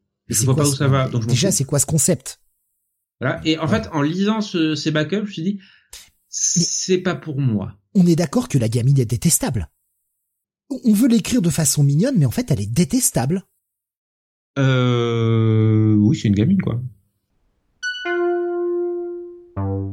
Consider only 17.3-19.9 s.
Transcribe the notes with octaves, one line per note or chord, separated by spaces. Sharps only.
F#6
F4
G2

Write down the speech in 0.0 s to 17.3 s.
Je vois pas où ça va. Donc Déjà, c'est quoi ce concept? Voilà. Et en fait, en lisant ce, ces backups, je me suis dit, c'est pas pour moi. On est d'accord que la gamine est détestable. On veut l'écrire de façon mignonne, mais en fait, elle est détestable. Euh, oui, c'est une gamine, quoi.